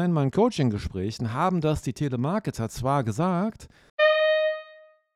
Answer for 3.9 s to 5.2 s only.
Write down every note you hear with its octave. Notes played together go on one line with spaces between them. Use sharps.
D#5